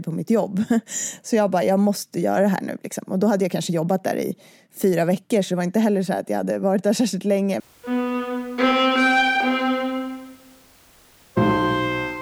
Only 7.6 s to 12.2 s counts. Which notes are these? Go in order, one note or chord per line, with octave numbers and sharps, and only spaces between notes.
B3
C4
G5
C4
B1 C5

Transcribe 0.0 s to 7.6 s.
på mitt jobb. Så jag bara, jag måste göra det här nu. Liksom. Och då hade jag kanske jobbat där i fyra veckor så det var inte heller så att jag hade varit där särskilt länge.